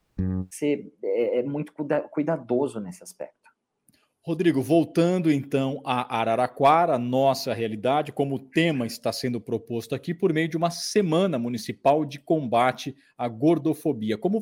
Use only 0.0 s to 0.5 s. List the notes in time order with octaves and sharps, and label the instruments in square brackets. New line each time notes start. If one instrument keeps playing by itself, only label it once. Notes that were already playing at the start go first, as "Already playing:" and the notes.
[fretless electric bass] F#2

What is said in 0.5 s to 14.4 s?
ser é, é muito cuidadoso nesse aspecto. Rodrigo, voltando então a Araraquara, nossa realidade, como o tema está sendo proposto aqui por meio de uma semana municipal de combate à gordofobia. Como